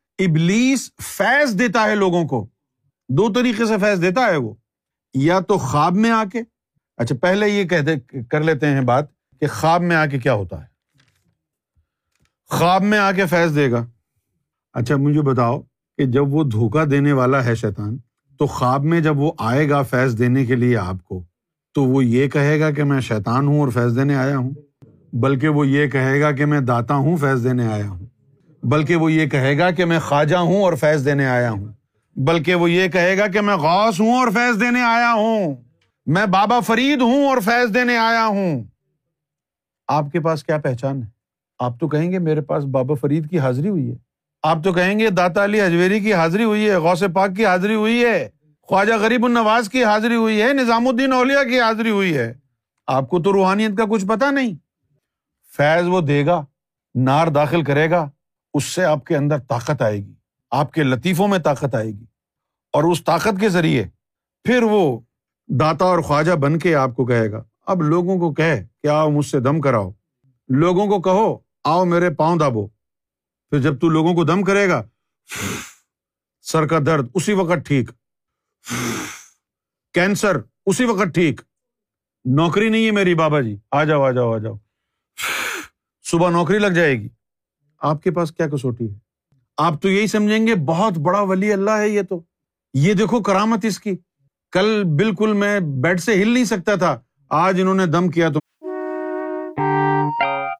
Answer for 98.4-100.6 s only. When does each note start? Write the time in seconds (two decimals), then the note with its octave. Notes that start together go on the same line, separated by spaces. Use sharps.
98.64 D#4 F#4
99.58 D3 G4 A#5
100.21 C#3 F5 G5 D#6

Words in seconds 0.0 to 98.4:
ابلیس فیض دیتا ہے لوگوں کو۔ دو طریقے سے فیض دیتا ہے وہ۔ یا تو خواب میں آ کے۔ اچھا پہلے یہ کہتے کر لیتے ہیں بات کہ خواب میں آ کے کیا ہوتا ہے۔ خواب میں آ کے فیض دے گا۔ اچھا مجھے بتاؤ کہ جب وہ دھوکا دینے والا ہے شیطان، تو خواب میں جب وہ آئے گا فیض دینے کے لیے آپ کو، تو وہ یہ کہے گا کہ میں شیطان ہوں اور فیض دینے آیا ہوں؟ بلکہ وہ یہ کہے گا کہ میں داتا ہوں، فیض دینے آیا ہوں۔ بلکہ وہ یہ کہے گا کہ میں خواجہ ہوں اور فیض دینے آیا ہوں۔ بلکہ وہ یہ کہے گا کہ میں غوث ہوں اور فیض دینے آیا ہوں۔ میں بابا فرید ہوں اور فیض دینے آیا ہوں۔ آپ کے پاس کیا پہچان ہے؟ آپ تو کہیں گے میرے پاس بابا فرید کی حاضری ہوئی ہے۔ آپ تو کہیں گے داتا علی اجویری کی حاضری ہوئی ہے، غوث پاک کی حاضری ہوئی ہے، خواجہ غریب النواز کی حاضری ہوئی ہے، نظام الدین اولیا کی حاضری ہوئی ہے۔ آپ کو تو روحانیت کا کچھ پتا نہیں۔ فیض وہ دے گا، نار داخل کرے گا۔ اس سے آپ کے اندر طاقت آئے گی، آپ کے لطیفوں میں طاقت آئے گی اور اس طاقت کے ذریعے پھر وہ داتا اور خواجہ بن کے آپ کو کہے گا، اب لوگوں کو کہ آؤ مجھ سے دم کراؤ۔ لوگوں کو کہو، آؤ میرے پاؤں دابو پھر جب تو لوگوں کو دم کرے گا، سر کا درد اسی وقت ٹھیک۔ کینسر اسی وقت ٹھیک۔ نوکری نہیں ہے میری بابا جی۔ آ جاؤ آ جاؤ آ جاؤ۔ صبح نوکری لگ جائے گی۔ آپ کے پاس کیا کسوٹی ہے؟ آپ تو یہی سمجھیں گے، بہت بڑا ولی اللہ ہے یہ تو۔ یہ دیکھو کرامت اس کی۔ کل بالکل میں بیڈ سے ہل نہیں سکتا تھا۔ آج انہوں نے دم کیا تو